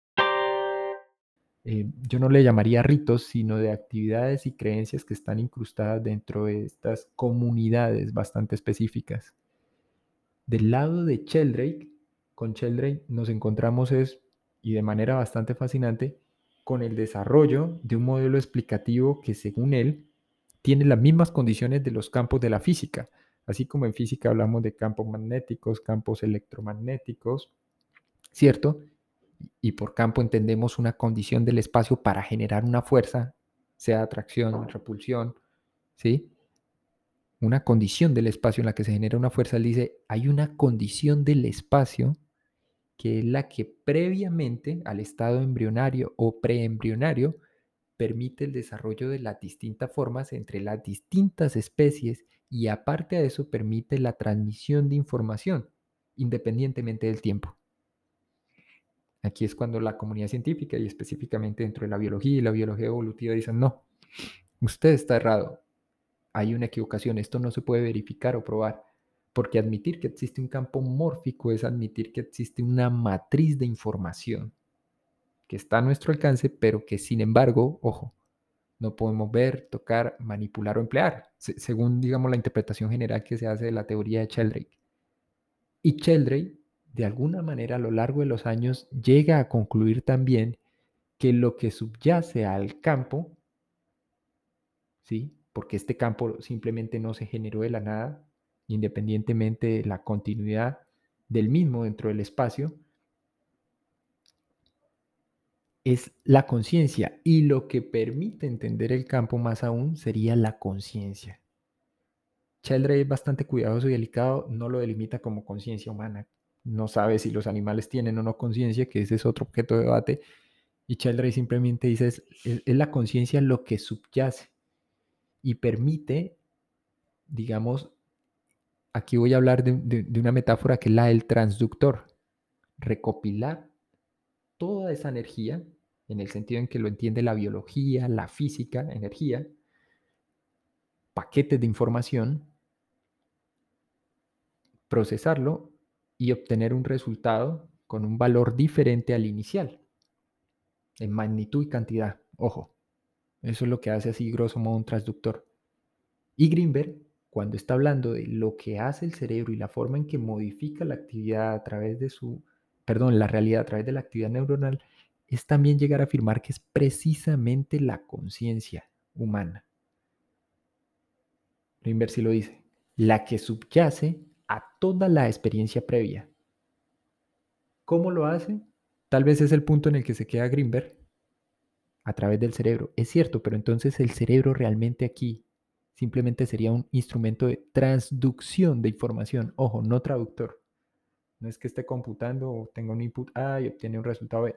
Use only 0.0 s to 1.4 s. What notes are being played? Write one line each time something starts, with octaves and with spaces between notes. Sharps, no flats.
G4 C5 D5 A#5 D6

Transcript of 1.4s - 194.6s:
eh, yo no le llamaría ritos, sino de actividades y creencias que están incrustadas dentro de estas comunidades bastante específicas. Del lado de Sheldrake, con Sheldrake nos encontramos es y de manera bastante fascinante con el desarrollo de un modelo explicativo que según él tiene las mismas condiciones de los campos de la física. Así como en física hablamos de campos magnéticos, campos electromagnéticos, ¿cierto? Y por campo entendemos una condición del espacio para generar una fuerza, sea atracción, repulsión, ¿sí? Una condición del espacio en la que se genera una fuerza, él dice, hay una condición del espacio que es la que previamente al estado embrionario o preembrionario permite el desarrollo de las distintas formas entre las distintas especies y aparte de eso permite la transmisión de información independientemente del tiempo. Aquí es cuando la comunidad científica y específicamente dentro de la biología y la biología evolutiva dicen, no, usted está errado, hay una equivocación, esto no se puede verificar o probar porque admitir que existe un campo mórfico es admitir que existe una matriz de información que está a nuestro alcance, pero que sin embargo, ojo, no podemos ver, tocar, manipular o emplear, según, digamos, la interpretación general que se hace de la teoría de Sheldrake. Y Sheldrake, de alguna manera, a lo largo de los años, llega a concluir también que lo que subyace al campo, ¿sí? porque este campo simplemente no se generó de la nada, independientemente de la continuidad del mismo dentro del espacio, es la conciencia y lo que permite entender el campo más aún sería la conciencia. Sheldrake es bastante cuidadoso y delicado, no lo delimita como conciencia humana, no sabe si los animales tienen o no conciencia, que ese es otro objeto de debate, y Sheldrake simplemente dice es, es la conciencia lo que subyace y permite, digamos, aquí voy a hablar de, una metáfora que es la del transductor. Recopilar toda esa energía, en el sentido en que lo entiende la biología, la física, energía, paquetes de información, procesarlo y obtener un resultado con un valor diferente al inicial, en magnitud y cantidad. Ojo, eso es lo que hace así grosso modo un transductor. Y Greenberg cuando está hablando de lo que hace el cerebro y la forma en que modifica la actividad a través de su, perdón, la realidad a través de la actividad neuronal, es también llegar a afirmar que es precisamente la conciencia humana. Lo lo dice, la que subyace a toda la experiencia previa. ¿Cómo lo hace? Tal vez es el punto en el que se queda Greenberg a través del cerebro. Es cierto, pero entonces el cerebro realmente aquí simplemente sería un instrumento de transducción de información. Ojo, no traductor. No es que esté computando o tenga un input A y obtiene un resultado B.